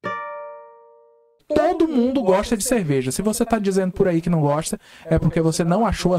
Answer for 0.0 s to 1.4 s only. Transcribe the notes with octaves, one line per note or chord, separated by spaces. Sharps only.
A#4 D5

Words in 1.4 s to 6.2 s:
Todo mundo gosta de cerveja. Se você tá dizendo por aí que não gosta, é porque você não achou a